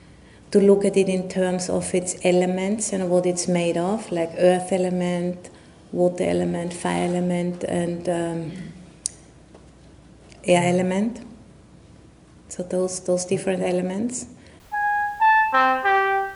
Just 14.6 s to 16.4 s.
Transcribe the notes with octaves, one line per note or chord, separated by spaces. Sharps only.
G#5
A5
C4
G4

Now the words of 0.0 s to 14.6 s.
to look at it in terms of its elements and what it's made of, like earth element, water element, fire element, and um, air element. So those those different elements.